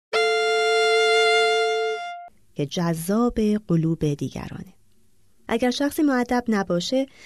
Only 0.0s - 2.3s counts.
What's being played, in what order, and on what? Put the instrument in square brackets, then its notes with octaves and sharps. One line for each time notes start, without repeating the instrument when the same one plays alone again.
[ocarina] A4 [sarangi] F5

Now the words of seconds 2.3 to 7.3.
که جذاب قلوب دیگرانه. اگر شخصی معدب نباشه